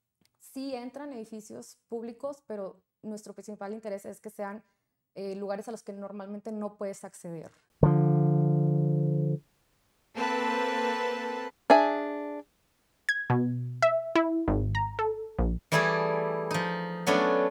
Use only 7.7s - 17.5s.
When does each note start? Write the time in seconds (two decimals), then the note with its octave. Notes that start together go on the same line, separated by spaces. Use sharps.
7.83 D3 F3
10.16 A#3 C4 A4 B4 A5
11.70 D4 G#4 E5 G#5
13.09 G#6
13.30 B2
13.82 E5
14.15 E4
14.48 G#1
14.75 A#5
14.99 A4
15.39 A#1
15.72 E3 G3 A3 E4 G#4 D5
16.51 F3 D#4
17.07 F#3 A3 B3 C#4 D4